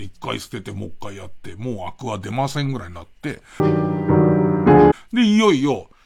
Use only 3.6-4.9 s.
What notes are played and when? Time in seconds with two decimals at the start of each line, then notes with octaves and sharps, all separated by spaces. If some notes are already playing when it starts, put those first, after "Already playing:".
Already playing: G2 D#3 F#3 G4
4.08 G2 D#3 F#3
4.66 D2 D3 F3 G#4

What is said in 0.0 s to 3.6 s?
一回捨ててもう一回やって、もうアクは出ませんぐらいになって、